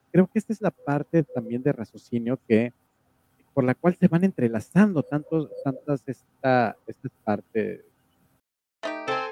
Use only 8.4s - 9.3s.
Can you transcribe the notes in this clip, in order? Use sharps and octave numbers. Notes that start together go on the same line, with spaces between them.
A3 D#4 G4
C4 A4 G#5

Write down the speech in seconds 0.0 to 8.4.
creo que esta es la parte también de raciocinio que por la cual se van entrelazando tantos, tantas esta, esta parte,